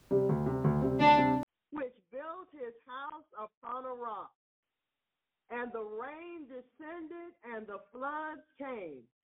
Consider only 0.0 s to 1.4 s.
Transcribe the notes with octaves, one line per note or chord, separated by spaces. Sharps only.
C3 G3
D2
C3 G3
D2
C3 G3 C4
D2 D4
C3 G3 C4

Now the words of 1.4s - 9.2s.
which built his house upon a rock. And the rain descended and the floods came